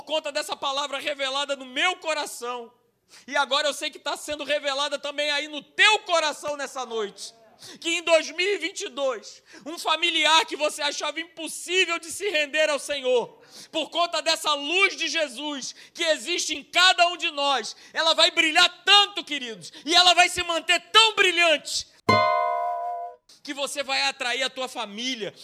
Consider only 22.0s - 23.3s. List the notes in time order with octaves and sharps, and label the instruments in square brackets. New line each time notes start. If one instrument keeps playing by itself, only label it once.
[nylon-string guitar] B4 D#5 [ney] F5 [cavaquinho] C6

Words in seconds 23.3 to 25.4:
que você vai atrair a tua família,